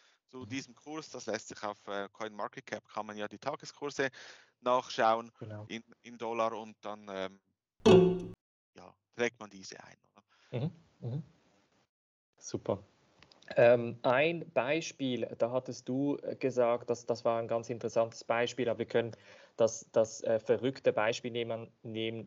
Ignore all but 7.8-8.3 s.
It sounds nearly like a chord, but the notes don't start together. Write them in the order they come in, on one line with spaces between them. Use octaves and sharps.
A3 F#4 F3